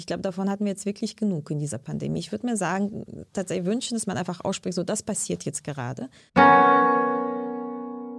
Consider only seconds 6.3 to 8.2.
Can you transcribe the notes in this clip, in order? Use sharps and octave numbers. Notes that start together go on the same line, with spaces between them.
B3 C#4 A#4